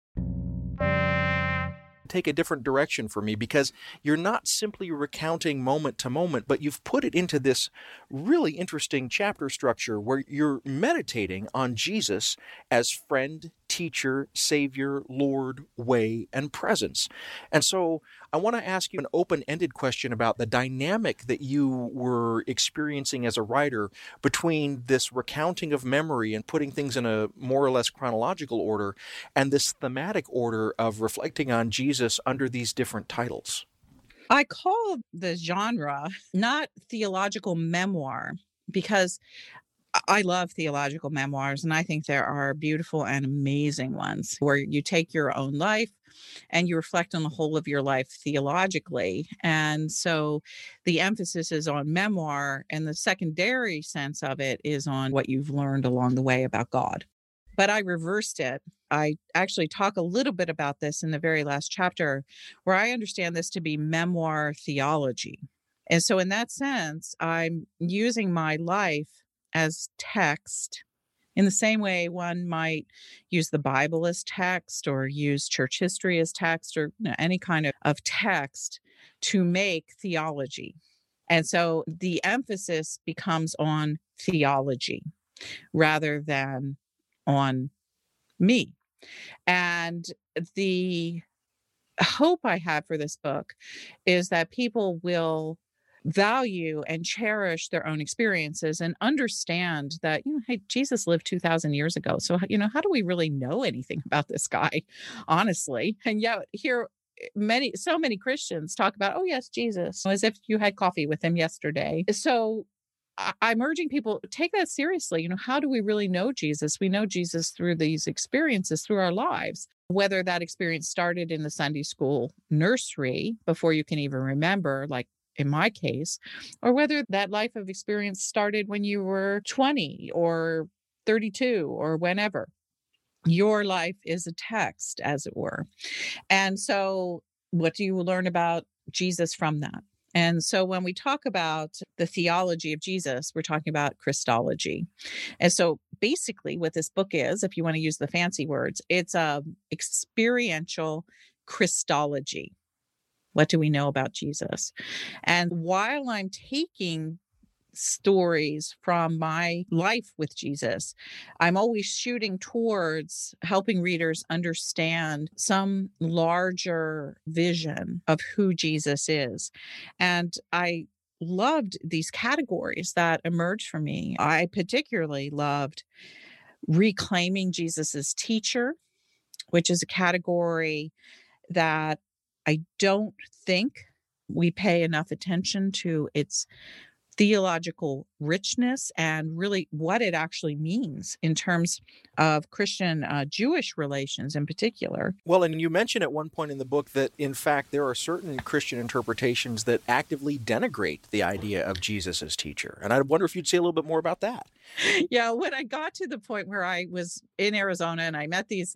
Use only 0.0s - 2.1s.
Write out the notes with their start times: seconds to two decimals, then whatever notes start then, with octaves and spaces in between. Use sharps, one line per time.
0.17 B1 F2
0.80 F2 C#3 G3 C4 D5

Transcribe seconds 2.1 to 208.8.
take a different direction for me because you're not simply recounting moment to moment, but you've put it into this really interesting chapter structure where you're meditating on Jesus as friend, teacher, savior, Lord, way, and presence. And so I want to ask you an open ended question about the dynamic that you were experiencing as a writer between this recounting of memory and putting things in a more or less chronological order and this thematic order of reflecting on Jesus under these different titles. I call the genre not theological memoir because I love theological memoirs, and I think there are beautiful and amazing ones where you take your own life and you reflect on the whole of your life theologically. And so the emphasis is on memoir, and the secondary sense of it is on what you've learned along the way about God. But I reversed it. I actually talk a little bit about this in the very last chapter, where I understand this to be memoir theology. And so, in that sense, I'm using my life as text. In the same way one might use the bible as text or use church history as text or you know, any kind of, of text to make theology. And so the emphasis becomes on theology rather than on me. And the hope i have for this book is that people will value and cherish their own experiences and understand that you know hey jesus lived 2000 years ago so you know how do we really know anything about this guy honestly and yet here eh, many so many christians talk about oh yes jesus as if you had coffee with him yesterday so I'm urging people take that seriously. You know, how do we really know Jesus? We know Jesus through these experiences, through our lives. Whether that experience started in the Sunday school nursery before you can even remember, like in my case, or whether that life of experience started when you were 20 or 32 or whenever. Your life is a text, as it were. And so, what do you learn about Jesus from that? And so when we talk about the theology of Jesus, we're talking about Christology. And so basically what this book is, if you want to use the fancy words, it's a experiential Christology. What do we know about Jesus? And while I'm taking stories from my life with Jesus. I'm always shooting towards helping readers understand some larger vision of who Jesus is. And I loved these categories that emerged for me. I particularly loved reclaiming Jesus's teacher, which is a category that I don't think we pay enough attention to its theological richness and really what it actually means in terms of Christian uh, Jewish relations in particular. Well, and you mentioned at one point in the book that, in fact, there are certain Christian interpretations that actively denigrate the idea of Jesus as teacher. And I wonder if you'd say a little bit more about that. Yeah, when I got to the point where I was in Arizona and I met these